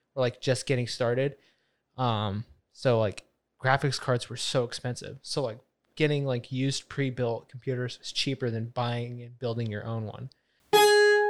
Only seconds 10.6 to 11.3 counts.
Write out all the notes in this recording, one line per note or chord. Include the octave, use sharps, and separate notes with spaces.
G#4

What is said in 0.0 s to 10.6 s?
we're like just getting started. Um so like graphics cards were so expensive. So like getting like used pre-built computers was cheaper than buying and building your own one.